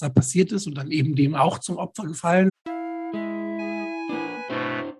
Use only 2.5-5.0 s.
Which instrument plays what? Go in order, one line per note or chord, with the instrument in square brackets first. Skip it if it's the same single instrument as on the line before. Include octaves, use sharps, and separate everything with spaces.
[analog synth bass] E4 [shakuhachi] F5
[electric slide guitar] G#3 [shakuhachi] E5
[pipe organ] G#5
[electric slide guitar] A#3 D4 [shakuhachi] B4
[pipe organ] B2 A3 [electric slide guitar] D4 E4 C5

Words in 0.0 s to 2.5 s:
da passiert ist und dann eben dem auch zum Opfer gefallen